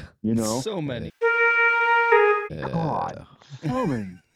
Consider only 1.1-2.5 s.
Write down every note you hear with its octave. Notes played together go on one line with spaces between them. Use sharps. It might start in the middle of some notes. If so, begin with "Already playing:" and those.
A#4
G#4